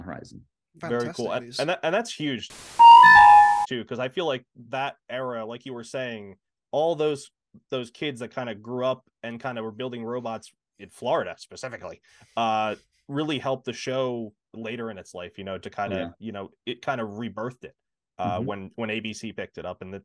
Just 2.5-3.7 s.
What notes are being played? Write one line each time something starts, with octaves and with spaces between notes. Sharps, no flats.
A#5
B5
A6
G#5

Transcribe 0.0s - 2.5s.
the horizon. very cool and, news. and, that, and that's huge